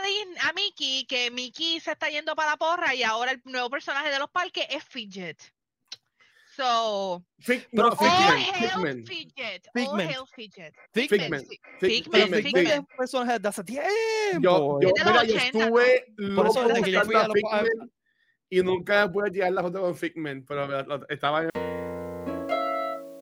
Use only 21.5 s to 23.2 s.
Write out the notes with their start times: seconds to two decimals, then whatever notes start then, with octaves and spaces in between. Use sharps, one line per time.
21.55 F2 A#4 B4
22.26 C#4 E4
22.49 E5 F5